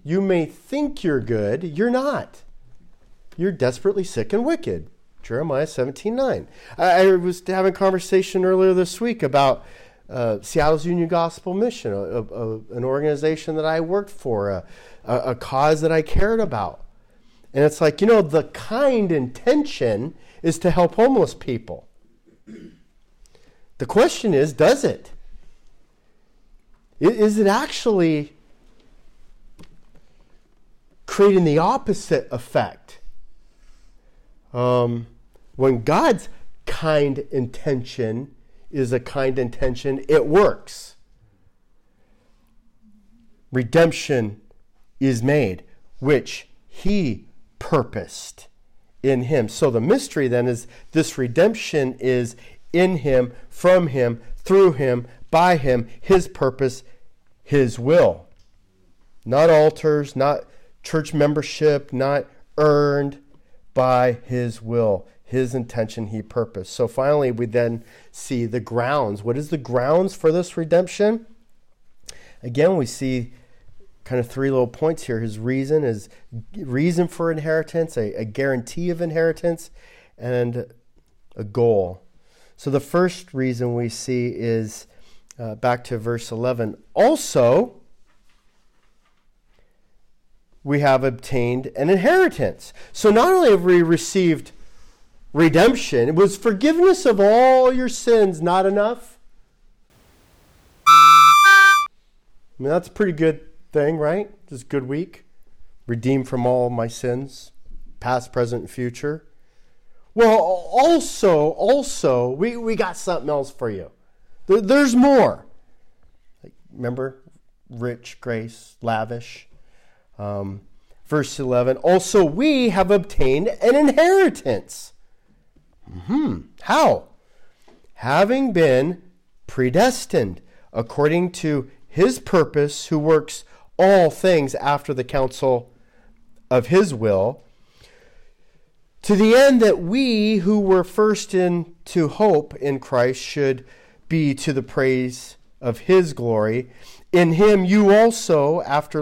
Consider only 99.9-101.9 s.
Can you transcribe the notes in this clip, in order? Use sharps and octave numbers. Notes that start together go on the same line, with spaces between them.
D6 E6
G6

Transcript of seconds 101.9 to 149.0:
I mean, that's a pretty good thing, right? Just good week redeemed from all my sins, past, present, and future. Well, also, also, we, we got something else for you. There, there's more. Like, remember, rich, grace, lavish. Um, verse 11, also we have obtained an inheritance. Hmm. How? Having been predestined according to his purpose, who works all things after the counsel of his will, to the end that we who were first in to hope in Christ should be to the praise of his glory. In him you also, after